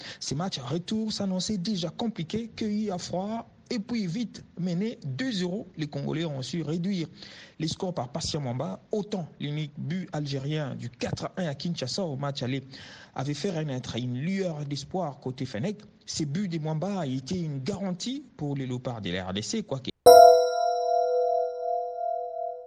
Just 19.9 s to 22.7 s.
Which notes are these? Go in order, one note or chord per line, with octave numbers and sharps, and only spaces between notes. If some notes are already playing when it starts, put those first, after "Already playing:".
B4 E5 F5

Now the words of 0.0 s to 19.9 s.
Ces matchs retour s'annonçaient déjà compliqués, cueillis à froid et puis vite mené 2-0, les Congolais ont su réduire les scores par Patient Mamba. Autant l'unique but algérien du 4-1 à Kinshasa au match aller avait fait renaître une lueur d'espoir côté Fennec. Ces buts des Mwamba a été une garantie pour les Léopards de la RDC, quoique